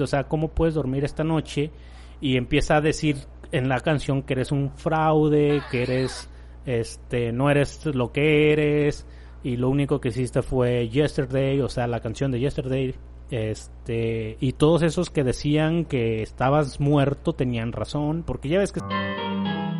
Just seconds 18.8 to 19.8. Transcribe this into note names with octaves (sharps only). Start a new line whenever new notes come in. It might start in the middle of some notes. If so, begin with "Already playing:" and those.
Already playing: G2
G3 C5
G2 A#4
E3 G#4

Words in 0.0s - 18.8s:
O sea, ¿cómo puedes dormir esta noche? Y empieza a decir en la canción que eres un fraude, que eres, este, no eres lo que eres y lo único que hiciste fue Yesterday, o sea, la canción de Yesterday, este, y todos esos que decían que estabas muerto tenían razón, porque ya ves que